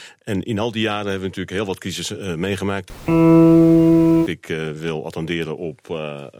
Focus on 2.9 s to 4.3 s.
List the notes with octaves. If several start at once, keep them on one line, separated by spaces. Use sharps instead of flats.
E3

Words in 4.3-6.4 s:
Ik eh, wil attenderen op